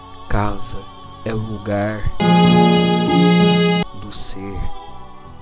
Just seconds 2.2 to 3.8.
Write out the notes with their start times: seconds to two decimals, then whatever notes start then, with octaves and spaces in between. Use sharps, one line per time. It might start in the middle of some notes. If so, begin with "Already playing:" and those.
Already playing: A#2 F3 G#3 G#4
2.44 A#2
2.77 A#2
3.08 F3 G#4
3.40 G#3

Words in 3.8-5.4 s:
do ser,